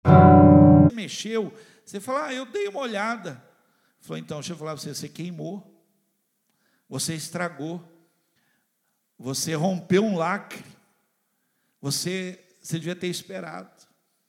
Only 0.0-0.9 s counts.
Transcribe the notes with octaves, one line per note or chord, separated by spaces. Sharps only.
F#2 B2 D3 E3 F#3 G3